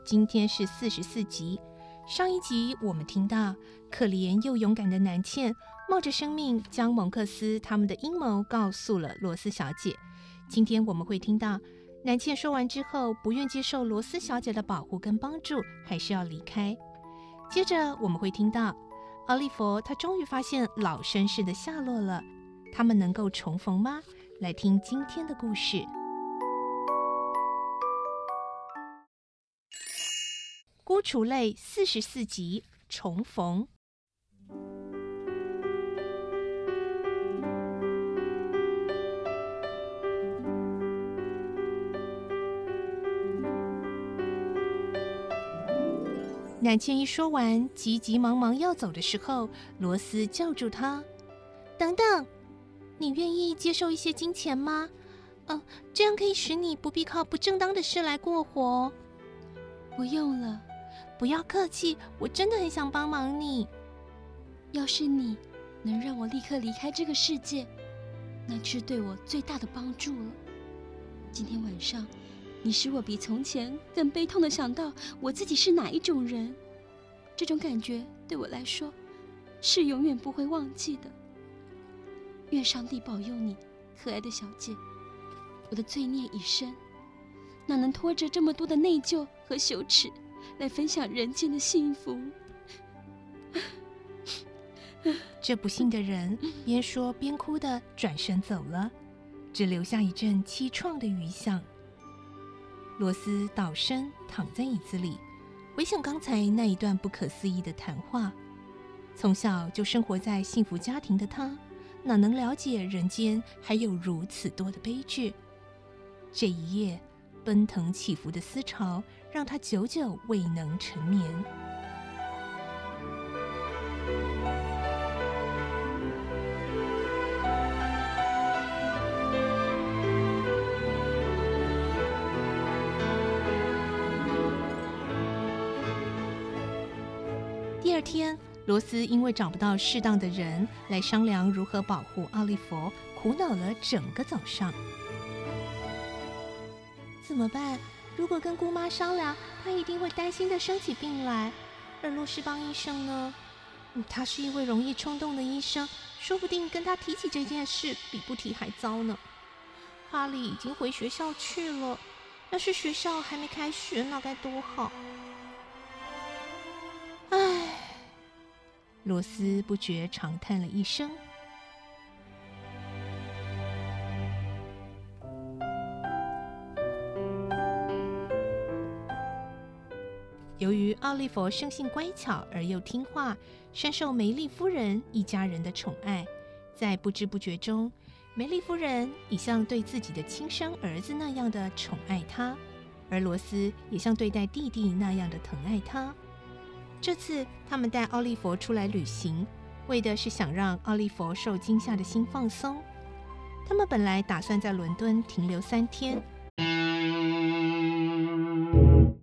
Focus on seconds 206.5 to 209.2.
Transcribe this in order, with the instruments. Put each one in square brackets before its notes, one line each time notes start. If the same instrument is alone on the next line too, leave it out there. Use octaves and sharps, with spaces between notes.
[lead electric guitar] E3
[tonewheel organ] D#2 A#2 C#3